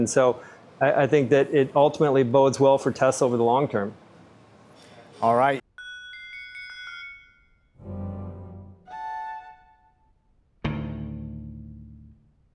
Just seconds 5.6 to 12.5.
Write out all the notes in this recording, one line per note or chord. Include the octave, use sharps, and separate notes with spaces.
F#6
C7
C#7
C#7
F#6
F6
G1 F#2 B2 F3 G3
F#5 A5
D2 A2 D#3